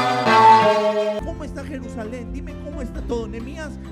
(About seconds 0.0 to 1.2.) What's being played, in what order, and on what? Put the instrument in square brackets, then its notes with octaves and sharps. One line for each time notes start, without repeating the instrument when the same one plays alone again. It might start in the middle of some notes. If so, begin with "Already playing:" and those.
Already playing: [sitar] B2 B3
A2 A3
G#3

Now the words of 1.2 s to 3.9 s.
¿Cómo está Jerusalén? Dime cómo está todo. Nemías